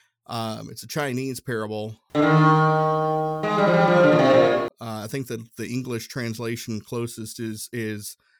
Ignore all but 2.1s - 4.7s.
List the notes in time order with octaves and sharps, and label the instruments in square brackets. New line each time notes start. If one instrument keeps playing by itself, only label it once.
[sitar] D3
D#3
G#3
G3
F3
G3
F3
D3
A#2
C3
A#2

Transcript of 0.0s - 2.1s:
Um, it's a Chinese parable.